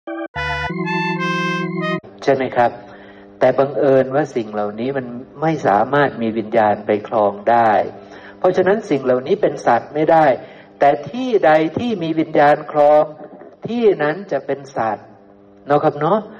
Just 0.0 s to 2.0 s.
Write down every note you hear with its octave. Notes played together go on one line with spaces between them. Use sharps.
E4 D5 G5
D2 B4 F5 A5
E3 F#3 C6
A5
C5
D#5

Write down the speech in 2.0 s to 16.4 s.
ใช่ไหมครับแต่บังเอิญว่าสิ่งเหล่านี้มันไม่สามารถมีวิญญาณไปครองได้เพราะฉะนั้นสิ่งเหล่านี้เป็นสัตว์ไม่ได้แต่ที่ใดที่มีวิญญาณครองที่นั้นจะเป็นสัตว์เนาะครับเนาะ